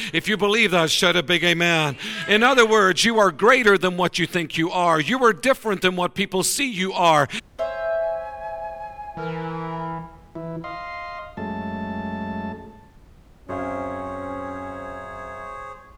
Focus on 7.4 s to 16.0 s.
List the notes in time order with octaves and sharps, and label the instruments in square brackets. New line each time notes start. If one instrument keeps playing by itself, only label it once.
[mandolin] C5 C#5 E5 [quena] G#5
[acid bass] E3 [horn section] E4 A#4
[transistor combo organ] E3 E4
D#5 F5 C6
F#2 G#3 A3 A5
[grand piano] F#2 C4 F5 [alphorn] C#4 [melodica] G#4 C5 C#5